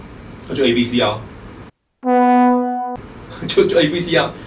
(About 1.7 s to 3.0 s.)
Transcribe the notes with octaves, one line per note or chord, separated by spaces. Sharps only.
B3